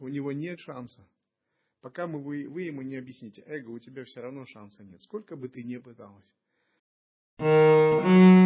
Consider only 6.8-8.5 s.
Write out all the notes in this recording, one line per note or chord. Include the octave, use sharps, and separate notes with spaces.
D#3
F#3